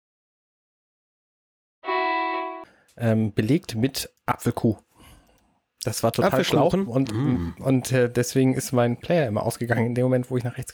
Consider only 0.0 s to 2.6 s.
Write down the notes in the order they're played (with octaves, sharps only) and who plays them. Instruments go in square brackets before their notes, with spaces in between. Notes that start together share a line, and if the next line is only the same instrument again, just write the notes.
[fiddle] E4 F#4